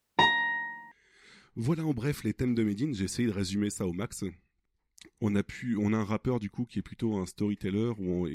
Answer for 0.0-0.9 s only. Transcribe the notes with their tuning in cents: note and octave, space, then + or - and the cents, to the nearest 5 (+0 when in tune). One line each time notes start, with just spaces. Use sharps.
A#5 +10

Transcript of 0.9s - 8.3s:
Voilà en bref les thèmes de Médine. J'ai essayé de résumer ça au max. On a pu, on a un rappeur du coup qui est plutôt un storyteller ou